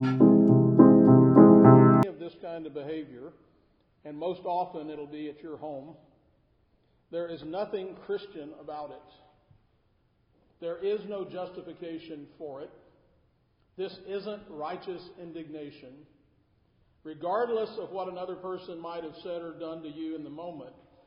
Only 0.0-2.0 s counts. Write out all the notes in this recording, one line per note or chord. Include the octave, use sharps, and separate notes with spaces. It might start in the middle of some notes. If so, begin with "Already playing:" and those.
Already playing: C3
E3 G#3 C4
C3
E3 G#3 C4
C3
E3 G#3 C4
C3